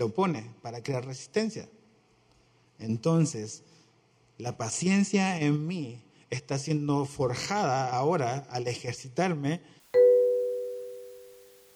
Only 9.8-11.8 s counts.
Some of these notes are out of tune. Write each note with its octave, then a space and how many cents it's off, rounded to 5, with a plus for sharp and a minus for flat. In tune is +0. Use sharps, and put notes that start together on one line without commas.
G4 +0 B4 +0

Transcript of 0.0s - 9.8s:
opone para crear resistencia. Entonces, la paciencia en mí está siendo forjada ahora al ejercitarme